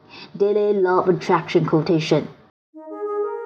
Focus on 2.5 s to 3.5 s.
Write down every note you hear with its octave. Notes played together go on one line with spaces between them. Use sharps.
D#4
G#4
G#4
A#4